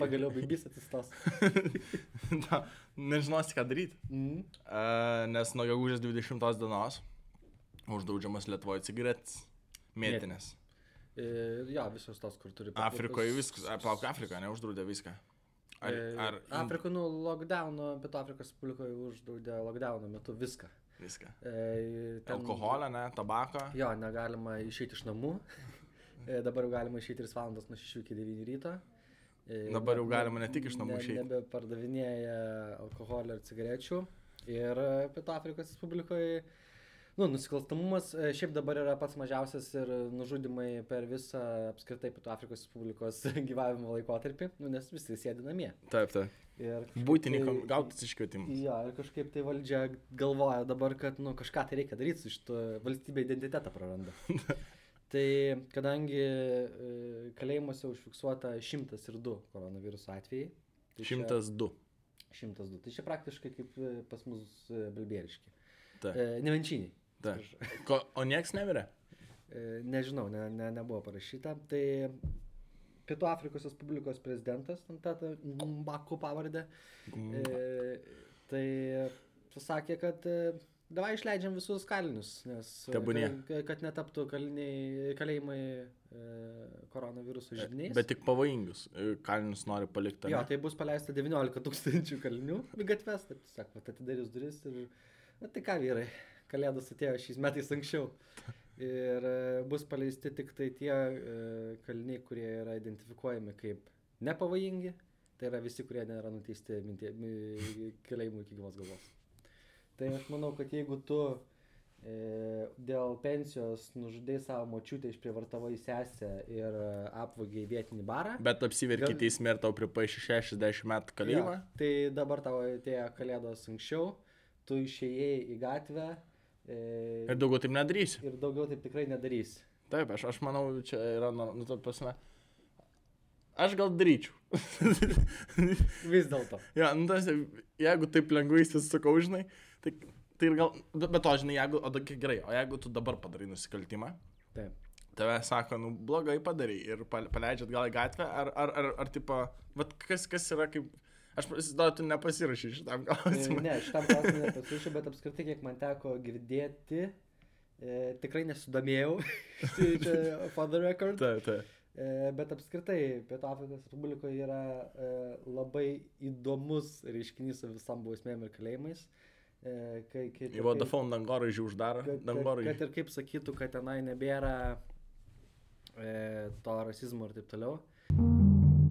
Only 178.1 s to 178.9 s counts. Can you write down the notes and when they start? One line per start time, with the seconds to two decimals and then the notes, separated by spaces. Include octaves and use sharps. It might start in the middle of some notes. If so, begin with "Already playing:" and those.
Already playing: F2 D3
178.18 A#3
178.39 G3
178.62 D3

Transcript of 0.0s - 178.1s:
pagaliau baigys atsistos. Na, Nežinosi, ką daryti. Mm. E, nes nuo gegužės 20 dienos uždraudžiamas Lietuvoje cigaretės. Mėtinės. Ir jo, visos tos, kur turi. Afrikoje viskas. Palauk, Afrikoje neuždraudė viską. Ar, ar Afrikoje, nu, lockdowno, Pietų Afrikos Respublikoje uždraudė lockdowno metu viską. Viską. E, ten- Alkoholio, ne, tabako. Jo, negalima išeiti iš namų. E, Dabar jau galima išeiti 3 valandas nuo 6 iki 9 ryto. E, Dabar jau galima ne tik iš namų ne- išeiti. Nebepardavinėja alkoholio ir cigarečių. Ir e, Pietų Afrikos Respublikoje, nu, nusikalstamumas e, šiaip dabar yra pats mažiausias ir nužudimai per visą apskritai Pietų Afrikos Respublikos gyvavimo laikotarpį, nu, nes visi sėdi namie. Taip, taip. Ir kažkaip Būtini tai- gautis iškvietimus. Jo, ir kažkaip tai valdžia galvoja dabar, kad nu, kažką tai reikia daryti su šito valstybė identitetą praranda. tai kadangi e, kalėjimuose užfiksuota 102 koronaviruso atvejai. Tai čia- 102. 102. Tai čia praktiškai kaip e, pas mus belbieriški. E, Nevenčiniai. Taip. Ko, o nieks nevirė? E, nežinau, ne, ne, nebuvo parašyta. Tai Pietų Afrikos Respublikos prezidentas, ten ta ta Mbako pavardė, e, tai pasakė, kad e, davai išleidžiam visus kalinius, nes e, Tebūnie. kad, kad netaptų kaliniai, kalėjimai e, koronaviruso žydiniais. Bet tik pavojingus. E, Kalinius nori palikti. Jo, ane? tai bus paleista 19 tūkstančių kalinių į gatves, taip vat atidarys duris ir, na tai ką vyrai, kalėdos atėjo šiais metais anksčiau. Ir e, bus paleisti tik tai tie e, kaliniai, kurie yra identifikuojami kaip nepavojingi, tai yra visi, kurie nėra nuteisti kalėjimu iki gyvos galvos. Tai aš manau, kad jeigu tu e, dėl pensijos nužudai savo močiutę, išprievartavai sesę ir apvagiai vietinį barą, Bet apsiverki Gal- teisme ir tau pripaišė 60 metų kalėjimą. Jo, tai dabar tavo atėjo kalėdos anksčiau, tu išėjai į gatvę e, Ir daugiau taip nedarysi. ir daugiau taip tikrai nedarysi. Taip, aš, aš manau, čia yra, nu, nu, ta prasme. Aš gal daryčiau. Vis dėlto. ja, nu, tas, jeigu taip lengvai įsisukau, žinai, tai, tai ir gal, bet to, žinai, jeigu, o gerai, o jeigu tu dabar padarai nusikaltimą, Taip. tave sako, nu, blogai padarai ir pal- paleidžiat gal į gatvę, ar, ar, ar, ar tipo, vat kas, kas yra kaip, aš įsivaizduoju, tu nepasirašai šitam E, klausimui. Ne, šitam klausimui nepasirašiau, bet apskritai, kiek man teko girdėti, e, tikrai nesidomėjau. For the record. Taip, taip. E, bet apskritai, Pietų Afrikos Respublikoje yra e, labai įdomus reiškinys su visam bausmėm ir kalėjimais. E, kai, kai, Į Vodafone dangoraižį uždaro. kad, kad, kad ir kaip sakytų, kad tenai nebėra e, to rasizmo ir taip toliau.